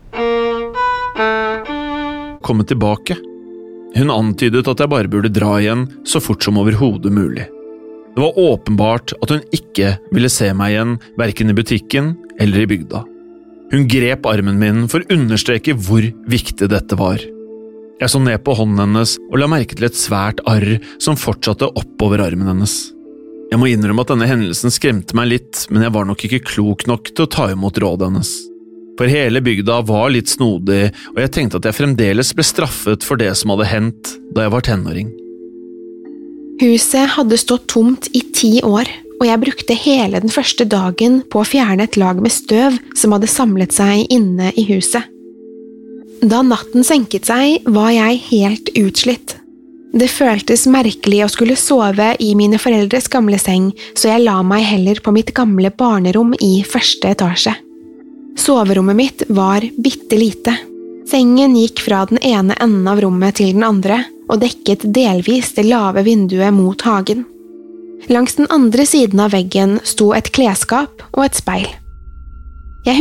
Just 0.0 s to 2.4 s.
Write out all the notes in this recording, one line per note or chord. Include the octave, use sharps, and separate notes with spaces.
A#3
B4
A3
D4